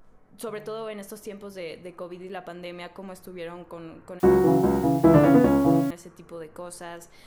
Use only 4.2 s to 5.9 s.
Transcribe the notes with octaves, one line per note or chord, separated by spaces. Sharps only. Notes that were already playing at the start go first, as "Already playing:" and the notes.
C#2 F#3 F#4
C#3 E3
C#2
C#3 E3
C#2 E3 E4
D3 D4
C#3 E3 C#4
B3
C#2 C#4
C#3 E3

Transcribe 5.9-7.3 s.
ese tipo de cosas?